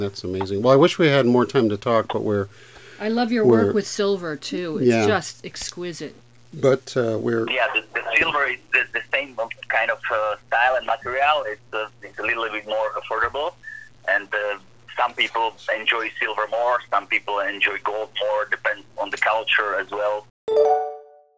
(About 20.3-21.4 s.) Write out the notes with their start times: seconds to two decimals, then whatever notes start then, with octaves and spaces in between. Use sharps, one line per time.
20.48 A4
20.56 D5
20.65 F#5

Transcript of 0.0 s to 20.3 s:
That's amazing. Well, I wish we had more time to talk, but we're. I love your work with silver too. It's yeah. just exquisite. But uh, we're. Yeah, the, the silver is the, the same kind of uh, style and material. It's uh, it's a little bit more affordable, and uh, some people enjoy silver more. Some people enjoy gold more. Depends on the culture as well.